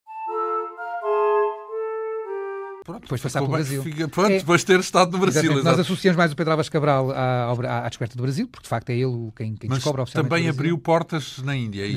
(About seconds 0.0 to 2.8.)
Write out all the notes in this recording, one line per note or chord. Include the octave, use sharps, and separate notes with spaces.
A5
F4 A4 A#5 E6
F5 A#5 F6
G#4 E5 A5 C6
A4
G4 A#5